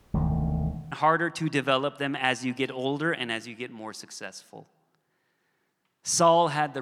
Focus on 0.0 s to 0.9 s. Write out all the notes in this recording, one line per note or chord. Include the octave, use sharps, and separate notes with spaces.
E1 D2 D3 D#3